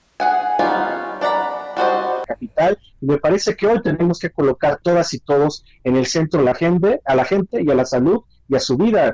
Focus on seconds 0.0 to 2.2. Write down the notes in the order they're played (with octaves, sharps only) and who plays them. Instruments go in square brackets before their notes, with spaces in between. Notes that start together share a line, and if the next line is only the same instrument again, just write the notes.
[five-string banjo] G#4 F#5 G#5
G3 B3 C#4 D#4 F4
D4 D5 F#5 A#5 B5
G3 F#4 C5 D#5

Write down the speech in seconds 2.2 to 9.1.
capital, y me parece que hoy tenemos que colocar todas y todos en el centro la gente, a la gente y a la salud y a su vida